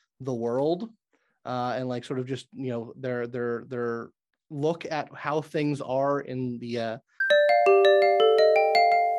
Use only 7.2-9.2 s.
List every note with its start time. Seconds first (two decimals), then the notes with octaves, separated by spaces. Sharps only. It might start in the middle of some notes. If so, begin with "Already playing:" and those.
Already playing: G6
7.30 D5
7.49 F5
7.66 G4
7.85 D5
8.02 F5
8.20 A4
8.38 D#5
8.56 G5
8.75 F5
8.92 F5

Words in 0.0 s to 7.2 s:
the world, uh, and like sort of just you know their their their look at how things are in the uh,